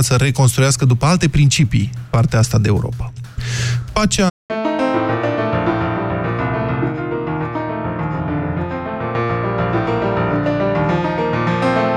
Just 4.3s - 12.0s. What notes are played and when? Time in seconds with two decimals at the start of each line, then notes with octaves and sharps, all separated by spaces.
4.50 A3
4.65 D#4
4.79 C4
4.94 A2
5.09 A#2
5.23 D4
5.38 A3
5.53 A#1
5.66 A2
5.81 A#1
5.96 G3
6.10 A#1
6.24 A#2
6.39 C2
6.54 A3
6.69 C2
6.82 D#3
6.97 F4
7.11 A#3
7.27 D#2
7.41 A#2
7.55 D#4
7.69 A3
7.84 A#1
7.99 D#2
8.13 F1
8.28 D3
8.42 F1
8.57 F3
8.71 C4
8.85 A3
9.00 A#2
9.15 A#2
9.29 A#1
9.43 G3
9.58 A#1
9.73 A2
9.87 A#3
10.02 G3
10.17 A#1
10.31 D3
10.46 D4
10.60 G3
10.75 D#2
10.89 F3
11.04 D#4
11.18 A#3
11.33 A#2
11.47 F3
11.62 C4
11.76 A3